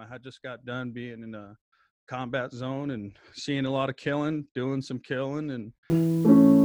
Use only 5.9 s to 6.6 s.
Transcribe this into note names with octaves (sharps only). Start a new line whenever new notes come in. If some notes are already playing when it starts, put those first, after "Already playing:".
Already playing: E3
A3 C#4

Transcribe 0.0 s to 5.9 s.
I had just got done being in a combat zone and seeing a lot of killing, doing some killing and,